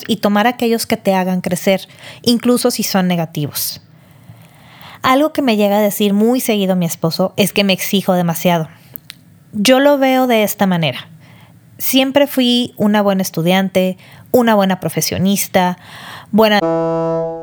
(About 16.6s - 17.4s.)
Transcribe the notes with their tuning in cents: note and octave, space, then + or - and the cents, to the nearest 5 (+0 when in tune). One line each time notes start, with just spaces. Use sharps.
E3 -5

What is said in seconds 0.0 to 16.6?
y tomar aquellos que te hagan crecer, incluso si son negativos. Algo que me llega a decir muy seguido mi esposo es que me exijo demasiado. Yo lo veo de esta manera. Siempre fui una buena estudiante, una buena profesionista, buena